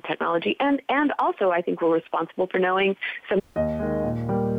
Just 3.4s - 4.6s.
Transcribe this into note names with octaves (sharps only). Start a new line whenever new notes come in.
D#2 D#5
D#3 G#3
A#2
G3 A#3